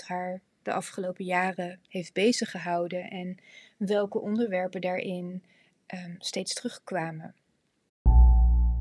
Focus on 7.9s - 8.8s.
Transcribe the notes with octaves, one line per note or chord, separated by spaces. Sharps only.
A#1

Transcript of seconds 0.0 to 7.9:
haar de afgelopen jaren heeft bezig gehouden en welke onderwerpen daarin um, steeds terugkwamen.